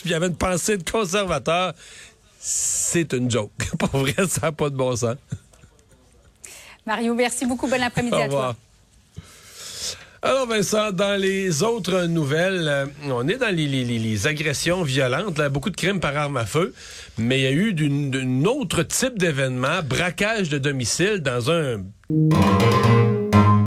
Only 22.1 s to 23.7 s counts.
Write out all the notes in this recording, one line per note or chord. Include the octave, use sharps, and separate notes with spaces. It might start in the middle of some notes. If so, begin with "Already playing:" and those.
Already playing: D#3
F2
G2 G#3
F2
G2
A#2
C3
A#2
G#2